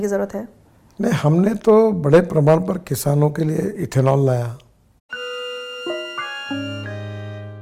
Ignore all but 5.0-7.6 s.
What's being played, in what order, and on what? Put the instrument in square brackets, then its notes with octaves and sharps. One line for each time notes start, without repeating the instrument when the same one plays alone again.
[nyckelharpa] B4 D#6 [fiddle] F6 [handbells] F#6
[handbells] F4 D#5 [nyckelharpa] B5
[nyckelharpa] C#5 G#5 [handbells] D6 F#6 C7
[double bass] G#2 [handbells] C#4 [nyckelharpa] D5
[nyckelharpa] G4 [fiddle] D#5 [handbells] G#6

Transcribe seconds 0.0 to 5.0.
की ज़रूरत है? नहीं हमने तो बड़े प्रमाण पर किसानों के लिए इथेनॉल लाया।